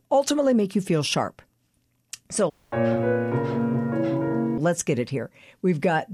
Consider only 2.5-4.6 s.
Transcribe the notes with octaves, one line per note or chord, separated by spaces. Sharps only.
A#2 C#5
A#2
B4
B3
C#3 A#4
A#3
C#3
E3 C#5
C#3
A#4
A#3